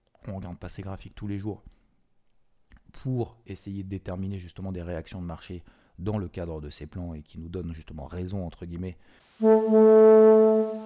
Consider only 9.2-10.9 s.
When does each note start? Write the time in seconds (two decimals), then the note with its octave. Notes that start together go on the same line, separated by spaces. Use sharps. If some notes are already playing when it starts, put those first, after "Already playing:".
9.41 A3
9.67 A3